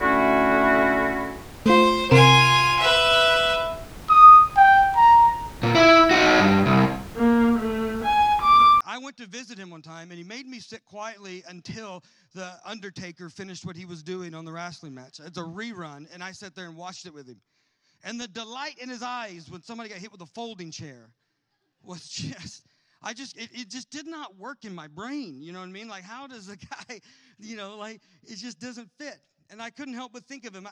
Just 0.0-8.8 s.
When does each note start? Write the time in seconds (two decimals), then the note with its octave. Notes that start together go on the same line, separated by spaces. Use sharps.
0.01 D3 A3 C#4 E4 F#4
1.66 A3 F4 C5
2.11 C3 F4 A#4 G#5 E7
2.79 B4 E5
4.10 D#6
4.57 G5
4.97 A#5
5.63 A#2
5.75 E4
6.11 D#4 F#4
6.39 G2
6.66 C2
7.16 A#3
7.59 A3
8.04 G#5
8.42 D6